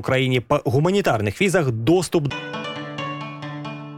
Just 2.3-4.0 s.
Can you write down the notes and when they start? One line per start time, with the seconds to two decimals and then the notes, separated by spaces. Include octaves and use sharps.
2.31 D3 B4
2.53 A3
2.64 D5
2.76 D3
2.98 D3 C#5
3.21 A3
3.42 D3
3.65 A3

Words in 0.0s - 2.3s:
краіне па гуманітарных візах доступ